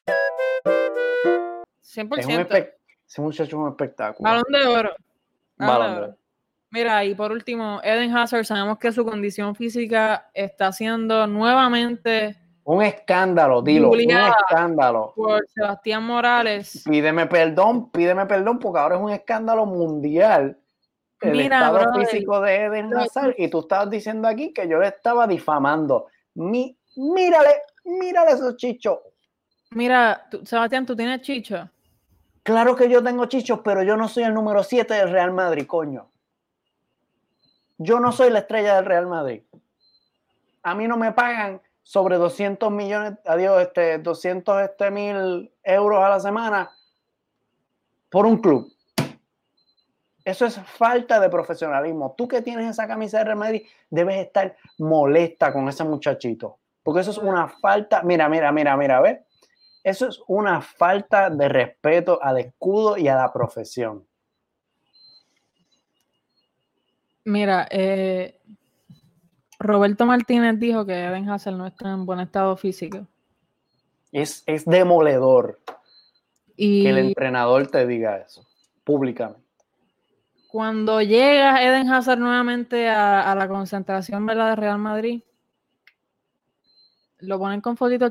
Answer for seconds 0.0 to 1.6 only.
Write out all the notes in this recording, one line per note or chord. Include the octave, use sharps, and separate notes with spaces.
B4 C#5 D5 E5 G5
C5
E4 G4 A#4 C5 D5
B4
F4 A#4 D5 F5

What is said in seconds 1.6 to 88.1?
Es un 100%. espe- ese muchacho es un espectáculo. Balón de oro. Balón de oro. Mira, y por último, Eden Hazard, sabemos que su condición física está siendo nuevamente Un escándalo, dilo, un escándalo. por Sebastián Morales. Pídeme perdón, pídeme perdón, porque ahora es un escándalo mundial el Mira, estado brother. físico de Eden Hazard y tú estabas diciendo aquí que yo le estaba difamando. Mi, mírale, mírale esos chichos. Mira, tú- Sebastián, tú tienes chicho. Claro que yo tengo chichos, pero yo no soy el número 7 del Real Madrid, coño. Yo no soy la estrella del Real Madrid. A mí no me pagan sobre 200 millones, adiós, este, 200 este, mil euros a la semana por un club. Eso es falta de profesionalismo. Tú que tienes esa camisa de Real debes estar molesta con ese muchachito. Porque eso es una falta. Mira, mira, mira, mira, ¿ves? Eso es una falta de respeto al escudo y a la profesión. Mira, eh, Roberto Martínez dijo que Eden Hazard no está en buen estado físico. Es, es demoledor Y que el entrenador te diga eso públicamente. cuando llega Eden Hazard nuevamente a, a la concentración ¿verdad? de Real Madrid, lo ponen con fotitos